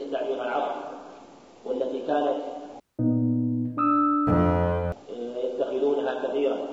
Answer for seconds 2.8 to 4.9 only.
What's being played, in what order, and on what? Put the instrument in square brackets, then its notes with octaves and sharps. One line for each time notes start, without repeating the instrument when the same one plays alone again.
[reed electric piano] A#2 B3 D#4
D4 D#6 E6
[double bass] F2